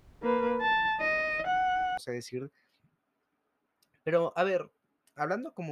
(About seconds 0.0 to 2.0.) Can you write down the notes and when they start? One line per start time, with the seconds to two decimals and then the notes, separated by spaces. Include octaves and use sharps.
0.23 A#3 B4
0.61 A5
1.00 D#5
1.47 F#5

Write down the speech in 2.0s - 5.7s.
sé decir. Pero a ver, hablando como